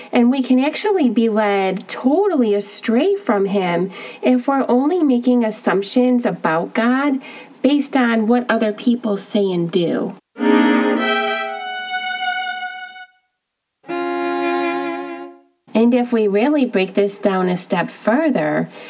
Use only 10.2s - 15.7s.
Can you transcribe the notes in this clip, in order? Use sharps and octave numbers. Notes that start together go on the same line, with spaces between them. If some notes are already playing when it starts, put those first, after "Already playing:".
A#3 C4 D4 D#4 G#4
G#4 E5 G5
F#5
C#4 F4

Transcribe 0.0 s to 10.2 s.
And we can actually be led totally astray from Him if we're only making assumptions about God based on what other people say and do.